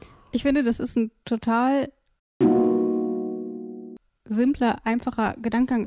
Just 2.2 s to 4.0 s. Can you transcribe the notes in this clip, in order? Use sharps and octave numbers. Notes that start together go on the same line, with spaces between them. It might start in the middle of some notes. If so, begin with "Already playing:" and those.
G3 A#3 B3 D#4 F4 F#4